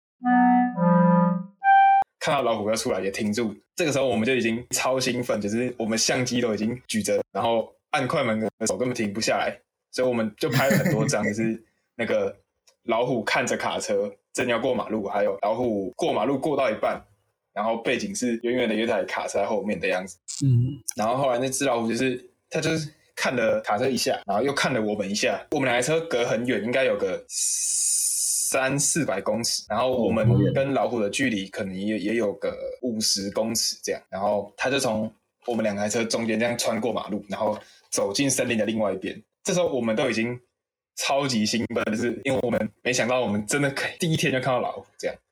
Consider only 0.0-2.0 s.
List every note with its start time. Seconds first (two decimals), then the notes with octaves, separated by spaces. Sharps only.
0.23 F#3 B3
0.73 F3 G3
1.64 G5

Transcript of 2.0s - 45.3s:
看到老虎要出来也停住，这个时候我们就已经超兴奋，就是我们相机都已经举着，然后按快门的手根本停不下来，所以我们就拍了很多张，就是。那个老虎看着卡车正要过马路，还有老虎过马路过到一半，然后背景是远远的一台卡车在后面的样子。嗯，然后后来那只老虎就是他就是看了卡车一下，然后又看了我们一下。我们两台车隔很远，应该有个三四百公尺，然后我们跟老虎的距离可能也也有个五十公尺这样。然后他就从我们两台车中间这样穿过马路，然后走进森林的另外一边。这时候我们都已经。超级兴奋，就是因为我们没想到，我们真的可以第一天就看到老虎这样。